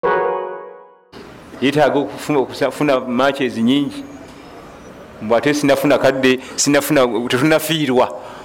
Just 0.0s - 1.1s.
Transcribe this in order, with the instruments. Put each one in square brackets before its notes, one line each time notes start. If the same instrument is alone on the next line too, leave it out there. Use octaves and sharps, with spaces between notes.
[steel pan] F#4 G#4 A#4 B4 C#5